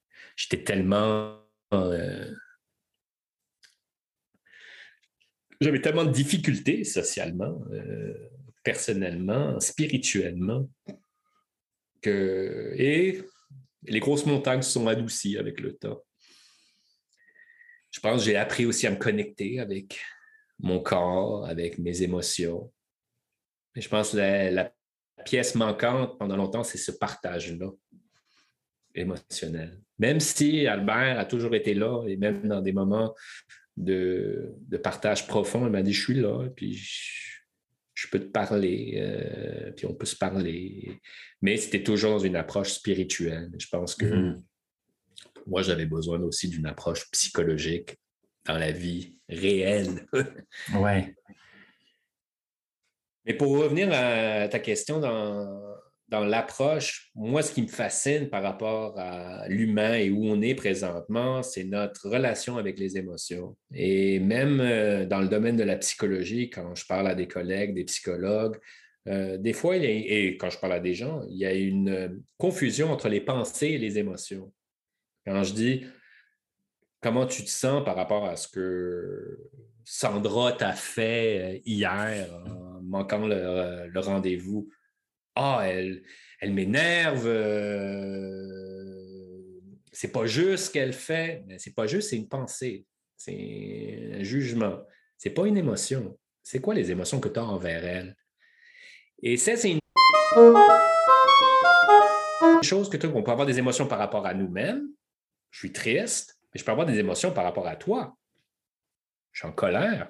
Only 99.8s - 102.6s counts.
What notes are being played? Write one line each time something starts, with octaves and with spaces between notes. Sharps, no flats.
C6
D#5
A#3
G#4
E5
C5
C#6
C5
F5
G#4
D#5
E4